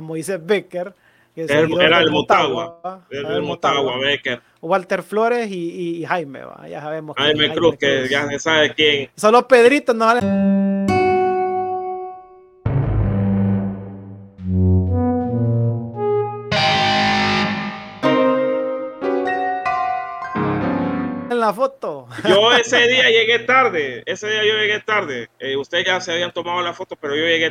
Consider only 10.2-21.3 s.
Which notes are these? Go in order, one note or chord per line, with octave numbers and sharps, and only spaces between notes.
G3
F#4
A2 C#3
D1 G#1 G#2
G#2 G3
F#2
B3
A#2
G#4
G#3 G5
C4 D#4 A#4 C5
C#4 F#4 G4 B4 C#5
F#5 A#6 E7
F5 F#5 C6 D6 B6 D#7
C6 G6
C#2 G#2 F3 G#3 A#3
G2 F3 B3 C#4